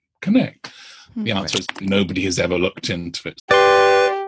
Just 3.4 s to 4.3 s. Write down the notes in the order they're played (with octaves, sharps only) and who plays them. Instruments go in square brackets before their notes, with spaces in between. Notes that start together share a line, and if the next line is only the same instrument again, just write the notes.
[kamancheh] G4 [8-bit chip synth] B4 [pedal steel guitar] D5 C6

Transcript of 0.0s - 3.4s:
connect. The answer is nobody has ever looked into it.